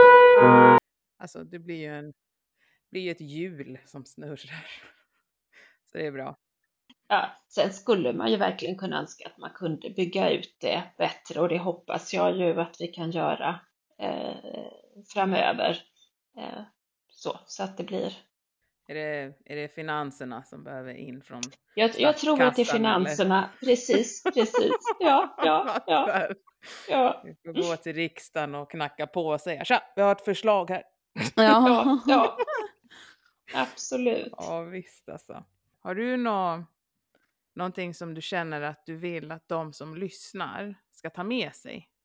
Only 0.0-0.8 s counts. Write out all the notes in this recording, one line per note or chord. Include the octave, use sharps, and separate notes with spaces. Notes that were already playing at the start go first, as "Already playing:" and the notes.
Already playing: B4
B2 G#3 A#4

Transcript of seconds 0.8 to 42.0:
alltså det blir ju en, blir ett hjul som snurrar. Så det är bra. Ja, sen skulle man ju verkligen kunna önska att man kunde bygga ut det bättre och det hoppas jag ju att vi kan göra eh, framöver. Eh, så, så att det blir. Är det, är det finanserna som behöver in från Jag, jag tror att det är finanserna, eller? precis, precis. Ja, ja, ja. ja. Vi får gå till riksdagen och knacka på och säga tja, vi har ett förslag här. Ja, ja. absolut. Ja, visst alltså. Har du nå, någonting som du känner att du vill att de som lyssnar ska ta med sig?